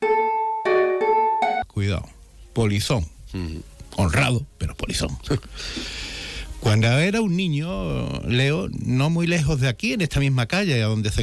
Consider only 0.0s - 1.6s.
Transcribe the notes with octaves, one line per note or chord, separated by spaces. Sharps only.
A4
F#4 G#4 D5 D#5
A4
F#5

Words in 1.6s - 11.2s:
cuidado. Polizón. Honrado, pero polizón. Cuando era un niño, Leo, no muy lejos de aquí, en esta misma calle, a donde se